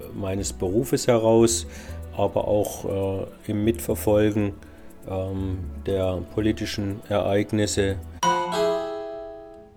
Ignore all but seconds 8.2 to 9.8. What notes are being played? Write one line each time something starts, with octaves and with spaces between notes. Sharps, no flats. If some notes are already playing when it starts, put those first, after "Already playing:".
F3 F#5 B5
E4 G4 G#4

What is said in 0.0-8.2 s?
meines Berufes heraus, aber auch im Mitverfolgen ähm, der politischen Ereignisse